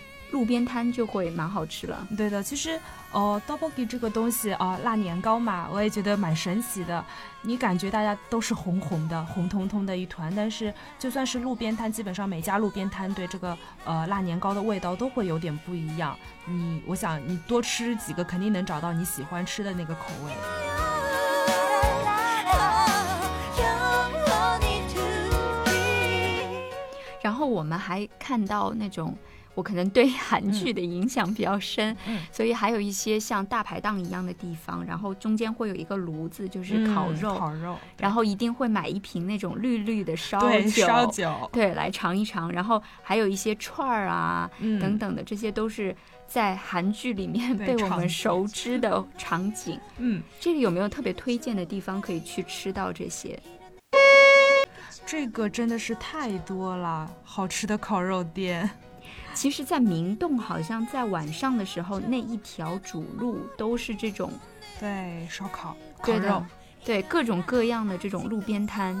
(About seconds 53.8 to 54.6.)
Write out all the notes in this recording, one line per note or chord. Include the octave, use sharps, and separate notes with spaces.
C#5